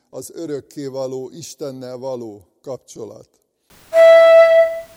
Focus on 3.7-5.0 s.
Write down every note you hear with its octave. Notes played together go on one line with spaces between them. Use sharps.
E5